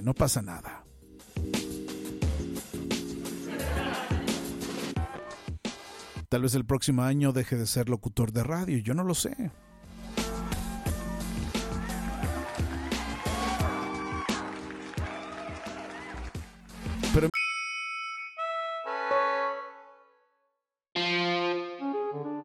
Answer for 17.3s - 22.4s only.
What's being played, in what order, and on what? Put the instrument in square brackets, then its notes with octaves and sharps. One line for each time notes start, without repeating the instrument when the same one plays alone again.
[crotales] E6 C#7 D#7
[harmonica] E5
C#4 A4 B4
[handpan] C#5
[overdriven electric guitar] F3
[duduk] C#4
G#4
D3
D4